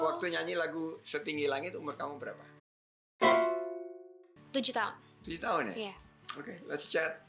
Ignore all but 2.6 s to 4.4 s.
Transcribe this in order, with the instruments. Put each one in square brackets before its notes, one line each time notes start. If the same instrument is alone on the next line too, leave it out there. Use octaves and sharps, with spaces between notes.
[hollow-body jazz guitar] F4 F#4 C5 E5 F5 B5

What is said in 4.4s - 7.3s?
Tujuh tahun 7 tahun ya? Iya Oke, let's chat.